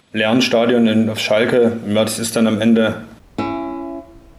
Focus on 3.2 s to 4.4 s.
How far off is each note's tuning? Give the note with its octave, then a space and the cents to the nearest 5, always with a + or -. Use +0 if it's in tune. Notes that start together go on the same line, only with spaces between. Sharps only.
C#4 +0 E4 +30 E5 +25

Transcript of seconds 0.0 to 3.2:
leeren Stadion in, auf Schalke, ja, das ist dann am Ende